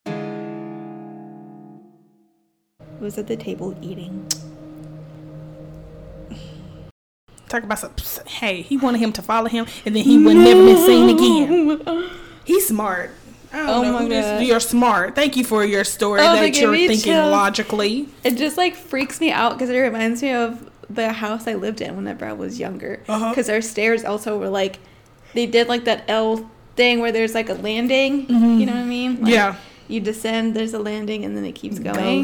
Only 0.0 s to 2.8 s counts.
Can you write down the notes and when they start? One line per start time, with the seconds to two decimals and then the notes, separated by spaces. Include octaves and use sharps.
0.06 D3 E3 G#3 F4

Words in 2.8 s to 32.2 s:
was at the table eating. Talk about some. Hey, he wanted him to follow him, and then he would never been seen again. He's smart. Oh my God. You're smart. Thank you for your story Oh, that you're thinking chills. logically. It just like freaks me out because it reminds me of the house I lived in whenever I was younger. Uh-huh. Because our stairs also were like, they did like that L thing where there's like a landing. Mhm. You know what I mean? Like, yeah. You descend, there's a landing, and then it keeps going.